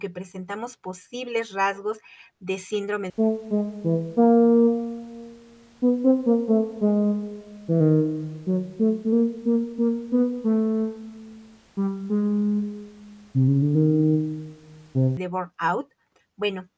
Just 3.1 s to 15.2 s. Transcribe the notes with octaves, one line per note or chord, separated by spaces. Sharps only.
A3
G#3
E3
A#3
B3
C4
A#3
A3
G#3
E3
D#3
F#3
A3
A3
A#3
A#3
A#3
B3
A3
G3
G#3
C3
C#3
D3
D#3
C3